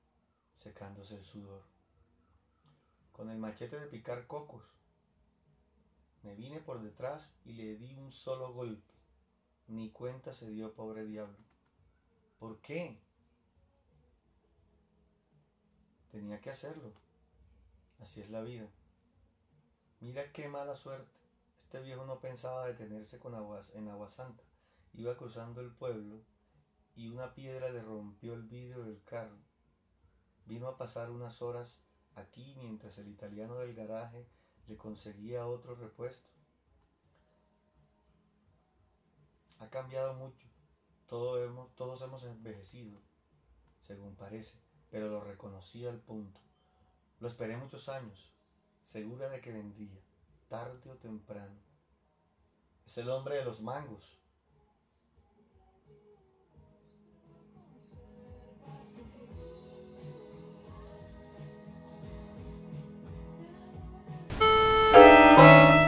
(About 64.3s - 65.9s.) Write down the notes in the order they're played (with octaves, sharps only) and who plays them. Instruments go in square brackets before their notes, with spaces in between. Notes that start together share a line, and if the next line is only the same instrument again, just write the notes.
[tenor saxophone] A4
[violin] D4 D#4 [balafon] G#4 B4 F5 [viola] E5 G5
[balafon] D#3 [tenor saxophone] C#4 [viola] E5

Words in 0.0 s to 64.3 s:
secándose el sudor. Con el machete de picar cocos. Me vine por detrás y le di un solo golpe. Ni cuenta se dio, pobre diablo. ¿Por qué? Tenía que hacerlo. Así es la vida. Mira qué mala suerte. Este viejo no pensaba detenerse con aguas, en Agua Santa. Iba cruzando el pueblo y una piedra le rompió el vidrio del carro. Vino a pasar unas horas aquí mientras el italiano del garaje le conseguía otro repuesto. Ha cambiado mucho. Todos hemos, todos hemos envejecido, según parece, pero lo reconocí al punto. Lo esperé muchos años, segura de que vendría, tarde o temprano. Es el hombre de los mangos.